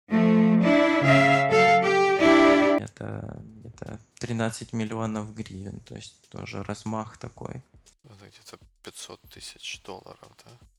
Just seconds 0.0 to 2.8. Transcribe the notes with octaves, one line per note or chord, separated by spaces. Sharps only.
F3 A3
D4 E4
C#3 E5 F5
F#3 A4 F5
G4
D4 E4 G4 D5